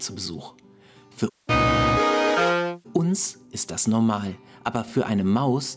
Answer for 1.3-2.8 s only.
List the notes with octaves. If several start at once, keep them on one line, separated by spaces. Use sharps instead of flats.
C2 A#2 B3 C#4 D#4
G#4 A#4
F3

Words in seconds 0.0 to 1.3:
zu Besuch. Für